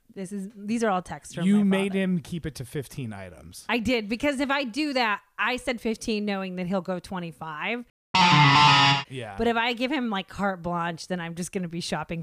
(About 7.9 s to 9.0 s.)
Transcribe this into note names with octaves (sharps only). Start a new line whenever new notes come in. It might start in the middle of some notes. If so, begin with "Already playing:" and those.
F#3
F3
D3
C#3
D3
C#3